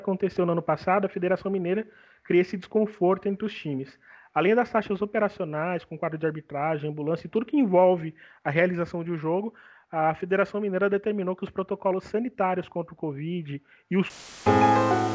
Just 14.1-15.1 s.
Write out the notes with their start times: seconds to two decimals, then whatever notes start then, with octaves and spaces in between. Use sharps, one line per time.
14.46 A2 G#3 C4 G#5
14.61 G#5
14.75 C5
14.91 F#4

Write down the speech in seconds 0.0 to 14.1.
aconteceu no ano passado, a Federação Mineira cria esse desconforto entre os times. Além das taxas operacionais, com quadro de arbitragem, ambulância e tudo que envolve a realização de um jogo, a Federação Mineira determinou que os protocolos sanitários contra o Covid e os